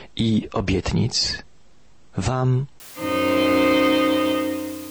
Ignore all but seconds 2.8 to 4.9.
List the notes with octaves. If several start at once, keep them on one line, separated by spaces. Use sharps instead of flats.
F#2 D#4 C5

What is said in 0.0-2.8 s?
i obietnic. Wam,